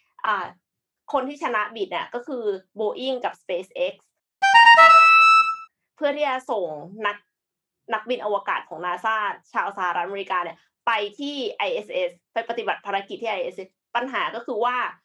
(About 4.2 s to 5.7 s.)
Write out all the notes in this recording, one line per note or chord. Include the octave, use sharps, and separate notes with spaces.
G5
A#5
A#5
E5
E6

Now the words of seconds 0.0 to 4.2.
อ่าคนที่ชนะบิดเนี่ยก็คือ Boeing กับ SpaceX